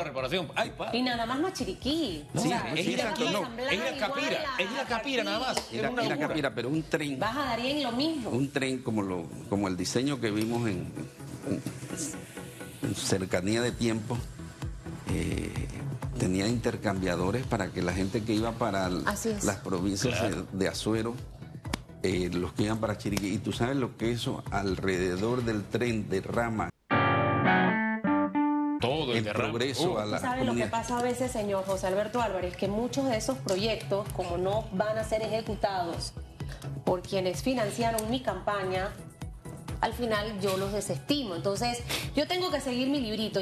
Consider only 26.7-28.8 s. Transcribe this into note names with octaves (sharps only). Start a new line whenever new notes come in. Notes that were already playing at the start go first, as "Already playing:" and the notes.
G2 A#2 D3 C#4 G4
C3 F#3 D#4 F#4 F#5 G#5
A3
G3 D4
D4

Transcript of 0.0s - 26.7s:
la reparación, ay, Y nada más no a Chiriquí. No, o sea, es ir aquí es a Capira, a es ir a Capira nada más. Ir a-. Capira, pero un tren. Vas a Darien lo mismo. un tren como lo como el diseño que vimos en, en- en cercanía de tiempo eh, tenía intercambiadores para que la gente que iba para las provincias Claro. de, Azuero eh, los que iban para Chiriquí y tú sabes lo que eso alrededor del tren derrama